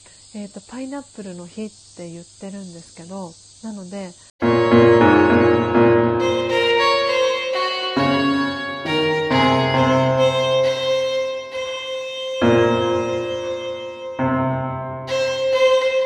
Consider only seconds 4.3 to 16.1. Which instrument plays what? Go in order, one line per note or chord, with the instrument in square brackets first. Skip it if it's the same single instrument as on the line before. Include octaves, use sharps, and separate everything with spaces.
[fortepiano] A#2 [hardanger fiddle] C#5
[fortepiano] A#2
G#2
A#2
A#2
[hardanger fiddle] C5
A#4
C#5
C5
F#4
[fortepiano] C#3 [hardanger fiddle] C#5
[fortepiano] D#3 [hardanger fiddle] A#4
[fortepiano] C3 [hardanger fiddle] G#4
[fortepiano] C3 [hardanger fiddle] C5
[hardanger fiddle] C5
C5
C5
[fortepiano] A#2
C3
[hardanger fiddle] C5
C5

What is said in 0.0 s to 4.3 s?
えーと、パイナップルの日って言ってるんですけどなので